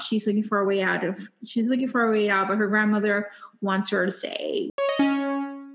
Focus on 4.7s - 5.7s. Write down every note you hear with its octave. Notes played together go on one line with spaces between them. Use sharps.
C#5
D#5
C#4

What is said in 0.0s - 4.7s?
She's looking for a way out of she's looking for a way out, but her grandmother wants her to stay.